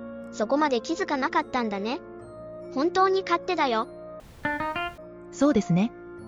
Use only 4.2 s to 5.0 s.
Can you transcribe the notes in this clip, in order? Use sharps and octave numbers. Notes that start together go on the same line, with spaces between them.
D4
D#4
F4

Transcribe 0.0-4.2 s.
そこまで気づかなかったんだね。本当に勝手だよ。